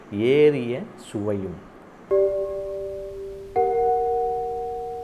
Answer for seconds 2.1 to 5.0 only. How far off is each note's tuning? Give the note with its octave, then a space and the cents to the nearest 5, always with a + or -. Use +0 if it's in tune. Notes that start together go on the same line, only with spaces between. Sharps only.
G4 +0 D5 +0
G4 +0 A#4 +0 F#5 +0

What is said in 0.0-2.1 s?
ஏறிய சுவையும்.